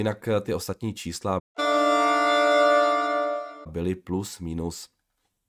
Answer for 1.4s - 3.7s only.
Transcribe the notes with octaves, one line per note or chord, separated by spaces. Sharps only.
D4 D#4 A4 D5 E5 F5